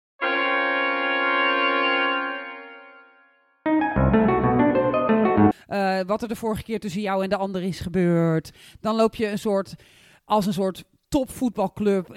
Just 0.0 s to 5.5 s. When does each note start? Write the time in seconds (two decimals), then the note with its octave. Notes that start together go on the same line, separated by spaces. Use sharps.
0.22 C4 C#4 F4 A#4 C#5
3.66 D#4
3.81 G#5
3.96 C2
4.13 A3
4.28 F#4
4.44 B2
4.59 D4
4.75 C5
4.94 D#5
5.09 A3
5.25 F#4
5.37 G#2